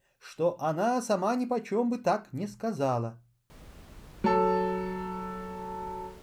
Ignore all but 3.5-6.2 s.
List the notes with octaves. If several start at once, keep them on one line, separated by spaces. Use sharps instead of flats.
F#3 A4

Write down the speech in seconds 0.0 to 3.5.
что она сама ни почем бы так не сказала.